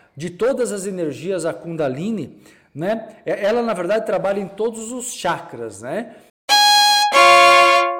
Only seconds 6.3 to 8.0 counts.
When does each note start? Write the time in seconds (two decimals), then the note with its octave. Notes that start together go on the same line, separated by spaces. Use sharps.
6.49 G#5
7.12 F4 C#5 F5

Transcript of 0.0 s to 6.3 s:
De todas as energias, a Kundalini, né? Ela na verdade trabalha em todos os chakras, né?